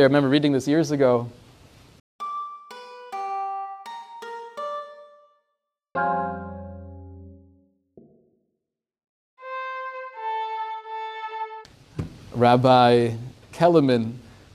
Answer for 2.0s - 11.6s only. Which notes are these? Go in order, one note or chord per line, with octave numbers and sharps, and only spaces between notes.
D6
B4
G4
A#5
A#4
D5
F2 G3 C#4 C5 F5 G#5
C5
A4
A4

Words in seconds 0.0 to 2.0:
I remember reading this years ago.